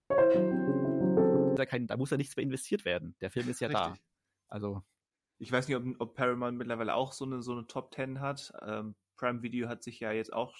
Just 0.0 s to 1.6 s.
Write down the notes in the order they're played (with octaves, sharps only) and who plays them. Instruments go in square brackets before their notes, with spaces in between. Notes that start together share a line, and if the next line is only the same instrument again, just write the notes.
[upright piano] C#5
E4 C5
F#3
C4
C#3
E4
F#3
C4 A4
C#3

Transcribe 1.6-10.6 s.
ja kein, da muss ja nichts mehr investiert werden. Der Film ist ja Richtig. da. Also. Ich weiß nicht, ob, ob Paramount mittlerweile auch so eine, so eine Top Ten hat. Ähm, Prime Video hat sich ja jetzt auch